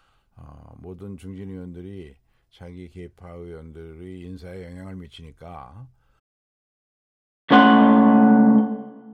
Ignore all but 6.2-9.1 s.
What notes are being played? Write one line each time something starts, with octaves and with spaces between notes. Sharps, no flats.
C#2 A3 C#4 F#5 C6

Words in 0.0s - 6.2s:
어, 모든 중진 의원들이 자기 개파 의원들의 인사에 영향을 미치니까